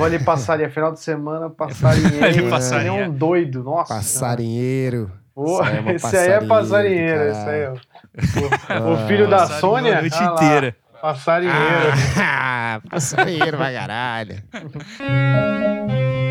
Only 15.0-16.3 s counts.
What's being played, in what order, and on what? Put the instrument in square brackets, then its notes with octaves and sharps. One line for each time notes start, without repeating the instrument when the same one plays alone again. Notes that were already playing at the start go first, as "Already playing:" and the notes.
Already playing: [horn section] C#4
[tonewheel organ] C3
G#3
G#3
[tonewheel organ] C3 [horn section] C4
[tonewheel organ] C3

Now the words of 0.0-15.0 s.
Vou ali passarinhar. Final de semana, passarinhei. Ele que passarinha. nem um doido. Nossa. Passarinheiro. Isso é uma esse aí é passarinheiro, passarinheiro. Esse aí, ó. O, o filho da Sônia. A noite ah lá, inteira. Passarinheiro. Ah, passarinheiro pra caralho.